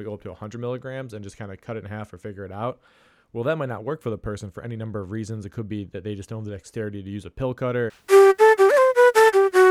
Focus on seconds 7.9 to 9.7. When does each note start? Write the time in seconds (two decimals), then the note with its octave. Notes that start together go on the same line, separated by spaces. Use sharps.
8.10 G4
8.39 A4
8.58 G4
8.70 D5
8.77 C5
8.96 B4
9.15 A4
9.33 G4
9.53 F#4